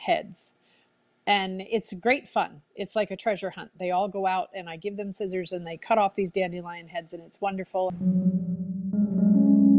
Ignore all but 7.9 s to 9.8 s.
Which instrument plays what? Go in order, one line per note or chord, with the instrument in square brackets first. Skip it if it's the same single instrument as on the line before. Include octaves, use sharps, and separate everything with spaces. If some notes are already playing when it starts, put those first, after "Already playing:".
Already playing: [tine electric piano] F3
F#3
F#3
G3
G#3
G3
F#3
G#3
A3
C#4